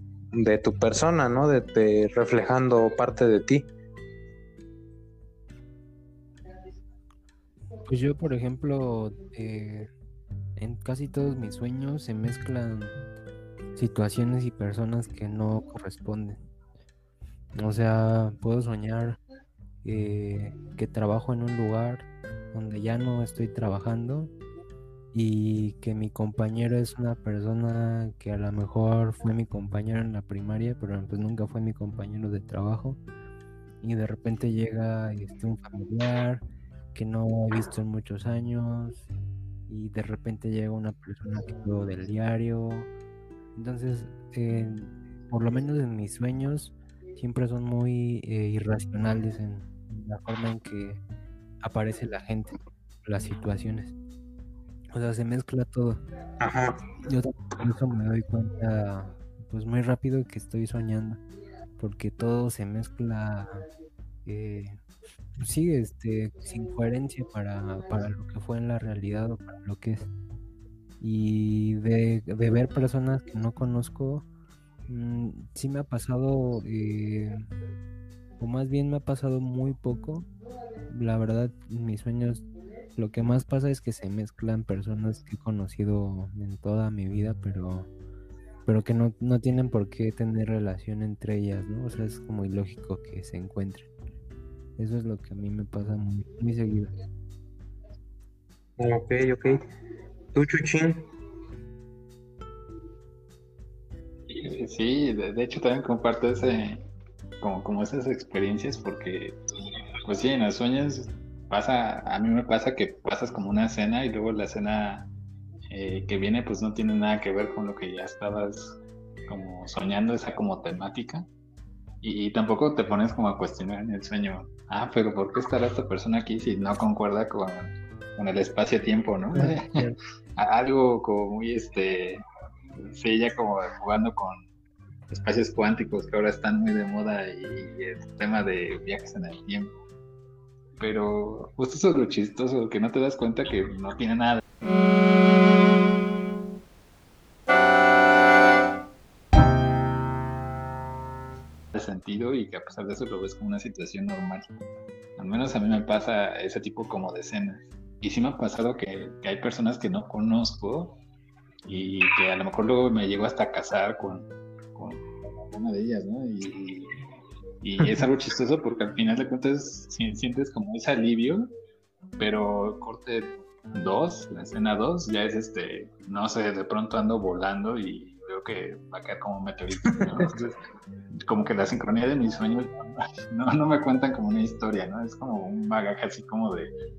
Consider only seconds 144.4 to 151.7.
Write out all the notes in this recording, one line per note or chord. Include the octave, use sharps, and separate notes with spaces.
F#3 G#3
G2 F#3 C4 D4 E5 F#5
D#2 C3 D#4 E4 G5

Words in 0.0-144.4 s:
de tu persona, ¿no? De, reflejando parte de ti. Pues yo, por ejemplo, eh, en casi todos mis sueños se mezclan situaciones y personas que no corresponden. O sea, puedo soñar eh, que trabajo en un lugar donde ya no estoy trabajando y que mi compañero es una persona que a lo mejor fue mi compañero en la primaria, pero pues nunca fue mi compañero de trabajo. Y de repente llega este, un familiar que no he visto en muchos años y de repente llega una persona que veo del diario. Entonces, por lo menos en mis sueños, siempre son muy eh, irracionales en, la forma en que aparece la gente, las situaciones. O sea, se mezcla todo. Ajá. Yo eso me doy cuenta pues muy rápido que estoy soñando. Porque todo se mezcla eh, sí, este, sin coherencia para, para lo que fue en la realidad o para lo que es. Y de, ver personas que no conozco, mm, sí me ha pasado eh, o más bien me ha pasado muy poco. La verdad, mis sueños lo que más pasa es que se mezclan personas que he conocido en toda mi vida, pero pero que no, no tienen por qué tener relación entre ellas, ¿no? O sea, es como ilógico que se encuentren. Eso es lo que a mí me pasa muy, muy seguido. Ok, ok. ¿Tú, Chuchín? Sí, de, hecho también comparto ese, como, como esas experiencias porque, pues sí, en los sueños pasa, a mí me pasa que pasas como una escena y luego la escena eh, que viene pues no tiene nada que ver con lo que ya estabas como soñando, esa como temática. Y, tampoco te pones como a cuestionar en el sueño, ah, pero ¿por qué estará esta persona aquí si no concuerda con, con el espacio-tiempo, ¿no? Algo como muy, este, sí, ya como jugando con espacios cuánticos que ahora están muy de moda y, el tema de viajes en el tiempo. Pero justo eso es lo chistoso, que no te das cuenta que no tiene nada